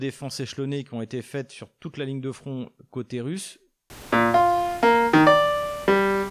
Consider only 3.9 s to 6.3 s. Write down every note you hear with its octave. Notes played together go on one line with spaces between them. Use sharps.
A#2
F4
A#3
D#3
D5
G3